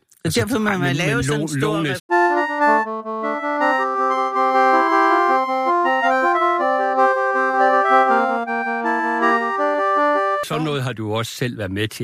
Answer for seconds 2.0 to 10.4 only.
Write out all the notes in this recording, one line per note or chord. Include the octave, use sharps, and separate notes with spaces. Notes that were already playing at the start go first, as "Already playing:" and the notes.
F4 A5
D4
A#5
D4
A5
A3
A3
A3
D4 E5
D4
C4 A#5
G4
C4
C6
G4
C4 C6
G4
E4
G4
F4
C4
C4
F4
C4 A#5
C4 F5
G5
F4
E5
F4
C4 D5
G4
G4 C5
G4
C4 C5
G4
D5
G4
E5
C4
A#3 F5
A#3
A#3 G5
A#3
E4 A5
A#3
G4 A#5
G4
D4 D5
G4
D4
G4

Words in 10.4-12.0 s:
sådan noget har du også selv været med til.